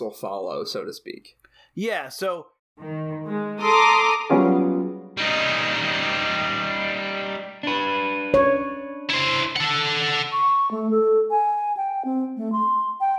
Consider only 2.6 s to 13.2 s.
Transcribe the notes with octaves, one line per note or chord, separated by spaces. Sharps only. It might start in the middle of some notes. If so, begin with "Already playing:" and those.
D#3
G#3
A4 A#5 C6 D6 D#6
F#3 G3 B3 C#4 F4 G#4
G3 D#4
D4 B4
C#5
E4 C5
A4 F#5
C#6
A3
A4
G#5
G5
C4
A3
C6
G5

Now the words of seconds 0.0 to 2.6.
will follow, so to speak. Yeah, so